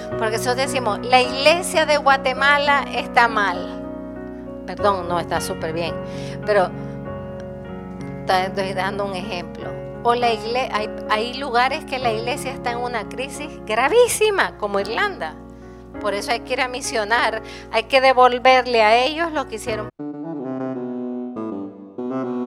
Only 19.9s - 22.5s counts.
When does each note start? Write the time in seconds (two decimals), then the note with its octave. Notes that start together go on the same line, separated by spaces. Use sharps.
19.99 D3
20.13 D3
20.24 E3
20.34 D3
20.39 B2
20.45 C3
20.59 C3
20.75 B2
21.36 A2
21.51 G2
21.98 B2
22.11 C3
22.24 B2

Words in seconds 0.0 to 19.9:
Porque nosotros decimos, la iglesia de Guatemala está mal. Perdón, no está súper bien. Pero estoy dando un ejemplo. O la iglesia, hay, lugares que la iglesia está en una crisis gravísima, como Irlanda. Por eso hay que ir a misionar, hay que devolverle a ellos lo que hicieron